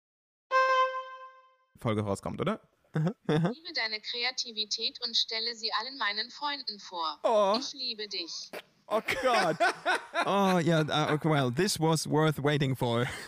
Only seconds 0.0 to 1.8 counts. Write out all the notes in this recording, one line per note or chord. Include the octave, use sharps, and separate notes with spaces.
C5